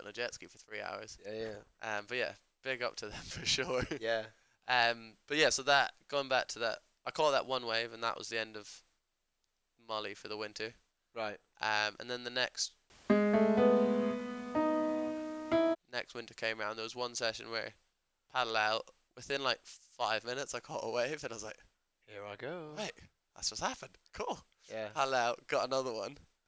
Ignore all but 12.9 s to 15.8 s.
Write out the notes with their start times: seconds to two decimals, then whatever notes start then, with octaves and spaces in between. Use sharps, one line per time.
13.10 G#3
13.33 A3
13.57 B3
14.55 D#4
15.52 E4